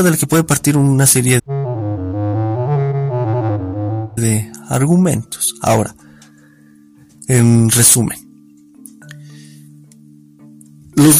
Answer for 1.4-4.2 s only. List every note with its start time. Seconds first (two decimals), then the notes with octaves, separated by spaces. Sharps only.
1.48 C#3
1.65 B2
1.75 A2
1.81 G#2
1.97 F#2
2.13 G#2
2.34 A2
2.56 B2
2.67 D3
2.77 C#3
2.93 C#3
3.10 B2
3.25 A2
3.34 B2
3.41 A2
3.49 G#2
3.58 F#2
3.73 G#2
3.89 A2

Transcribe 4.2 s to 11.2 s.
de argumentos. Ahora, en resumen, los